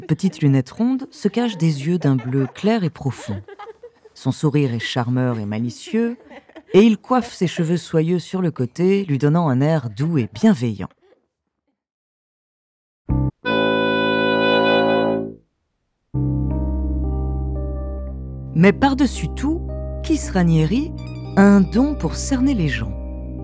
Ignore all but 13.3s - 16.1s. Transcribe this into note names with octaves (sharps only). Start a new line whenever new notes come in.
A1 B4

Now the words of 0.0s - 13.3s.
petites lunettes rondes se cachent des yeux d'un bleu clair et profond. Son sourire est charmeur et malicieux, et il coiffe ses cheveux soyeux sur le côté, lui donnant un air doux et bienveillant.